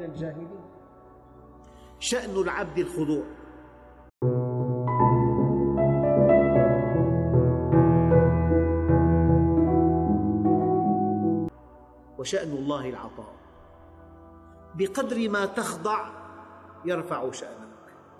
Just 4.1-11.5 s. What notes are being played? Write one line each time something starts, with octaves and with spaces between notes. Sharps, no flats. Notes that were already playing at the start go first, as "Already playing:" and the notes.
B2
B2
B5
C#2 A5
C#2
C#3 E5
D5
C#2 D5
E5
B2 C#5
E2
B2
E2
E2 B4
E3
E2
E2
E4
E3 F#4
G#2
E3 F#4
E4
F#4
G#2
E3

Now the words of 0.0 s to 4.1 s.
الجاهلين. شأن العبد الخضوع.